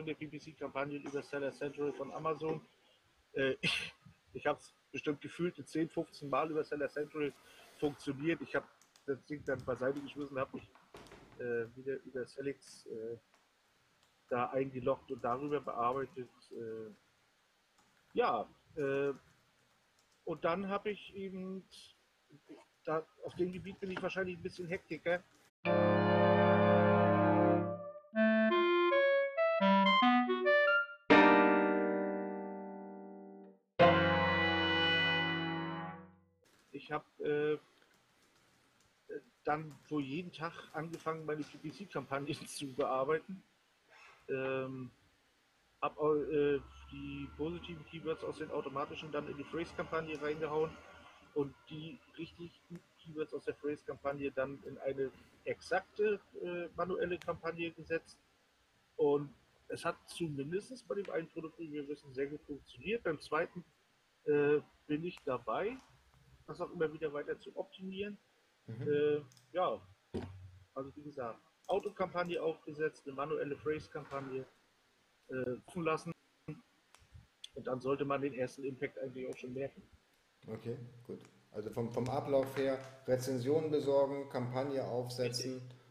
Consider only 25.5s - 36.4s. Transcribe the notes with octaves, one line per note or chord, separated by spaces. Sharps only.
G#2 F3 D5
A3
F4
C#5
E5
G3
C6
B3
F#4
D5
F6
G3 A#3 B3 D4 D#4 A#4
F#2 E3 F#3 B4 C5 D#5 F5